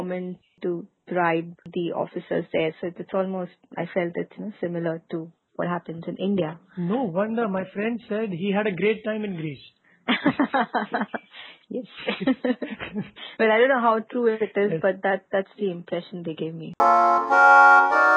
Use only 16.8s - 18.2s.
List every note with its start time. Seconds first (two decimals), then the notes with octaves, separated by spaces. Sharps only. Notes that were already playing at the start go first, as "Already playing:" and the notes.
Already playing: A#3 C#4 F4 A4
17.29 C#4 F#4 A#4
17.91 D#4 F#4 A#4 D5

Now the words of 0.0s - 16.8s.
common to bribe the officers there. So it's almost I felt it's you know, similar to what happens in India. No wonder my friend said he had a great time in Greece. yes. well, I don't know how true it is, yes. but that that's the impression they gave me.